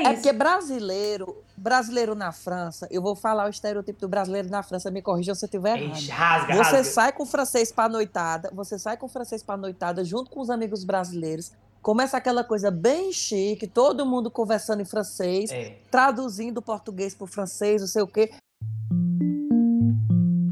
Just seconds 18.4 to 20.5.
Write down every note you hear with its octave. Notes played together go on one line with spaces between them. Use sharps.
A2
F3
D4
A#3
A2
F3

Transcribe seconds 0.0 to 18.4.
É porque brasileiro, brasileiro na França, eu vou falar o estereotipo do brasileiro na França, me corrija se eu estiver errado. Rasga, Você rasga. sai com o francês pra noitada, você sai com o francês pra noitada junto com os amigos brasileiros. Começa aquela coisa bem chique, todo mundo conversando em francês, É. traduzindo o português pro francês, não sei o quê.